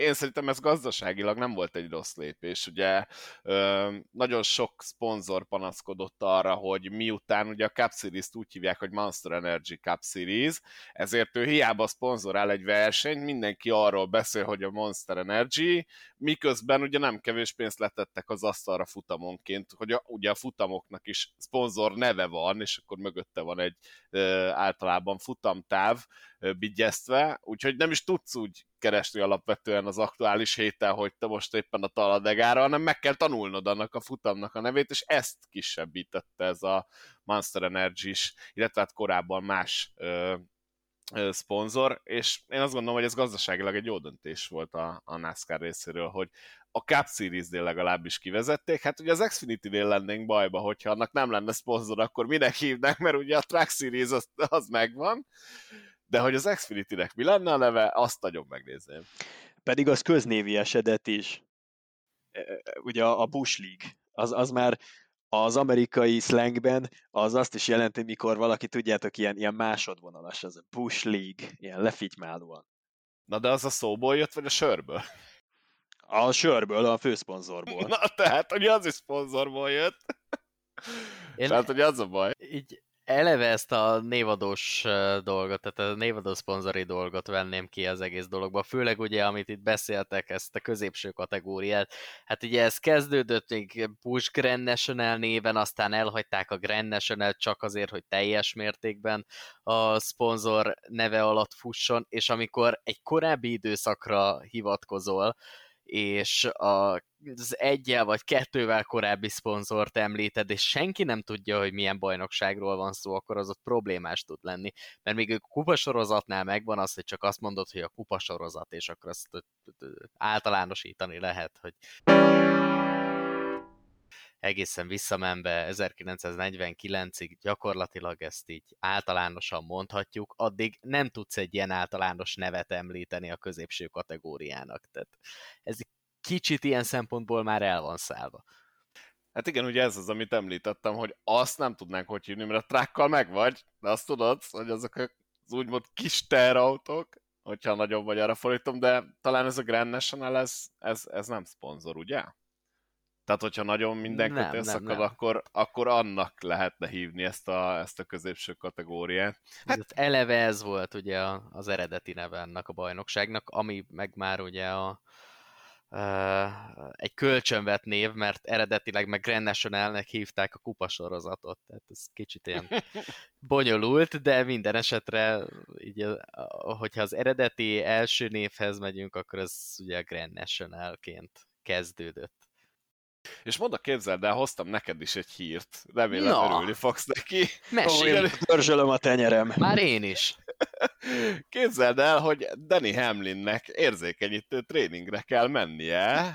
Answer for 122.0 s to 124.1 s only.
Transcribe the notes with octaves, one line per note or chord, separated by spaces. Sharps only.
E3 G3 C#4 D5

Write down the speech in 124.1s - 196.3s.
egészen visszamenve 1949-ig gyakorlatilag ezt így általánosan mondhatjuk, addig nem tudsz egy ilyen általános nevet említeni a középső kategóriának. Tehát ez kicsit ilyen szempontból már el van szállva. Hát igen, ugye ez az, amit említettem, hogy azt nem tudnánk hogy hívni, mert a trákkal megvagy, de azt tudod, hogy azok az úgymond kis terautók, hogyha nagyobb vagy arra fordítom, de talán ez a Grand National, ez, ez, ez nem szponzor, ugye? Tehát, hogyha nagyon minden kötél szakad, nem. Akkor, akkor annak lehetne hívni ezt a, ezt a középső kategóriát. Hát, eleve ez volt ugye az eredeti neve ennek a bajnokságnak, ami meg már ugye a, egy kölcsönvet név, mert eredetileg meg Grand National-nek hívták a kupasorozatot, tehát ez kicsit ilyen bonyolult, de minden esetre, így, hogyha az eredeti első névhez megyünk, akkor ez ugye a Grand National-ként kezdődött. És mondd a képzeld el, hoztam neked is egy hírt. Remélem no. örülni fogsz neki. Mesélj! Törzsölöm a tenyerem. Már én is. Képzeld el, hogy Danny Hamlinnek érzékenyítő tréningre kell mennie.